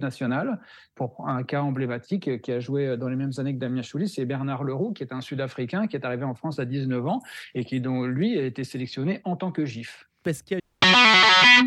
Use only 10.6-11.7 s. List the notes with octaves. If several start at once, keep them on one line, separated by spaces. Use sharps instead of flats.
F#3
B3
A3
F#3
A3
F#3
B3